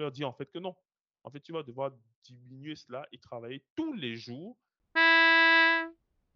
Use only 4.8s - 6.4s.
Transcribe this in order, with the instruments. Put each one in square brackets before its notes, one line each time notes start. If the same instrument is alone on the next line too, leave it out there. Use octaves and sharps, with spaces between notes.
[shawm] E4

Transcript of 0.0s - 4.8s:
leur dit en fait que non, en fait, tu vas devoir diminuer cela et travailler tous les jours.